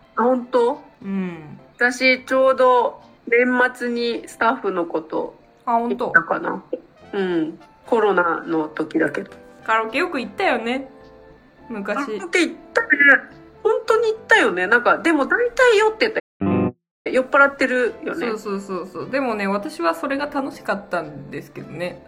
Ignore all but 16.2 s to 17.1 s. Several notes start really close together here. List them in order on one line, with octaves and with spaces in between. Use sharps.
G2 F3 B2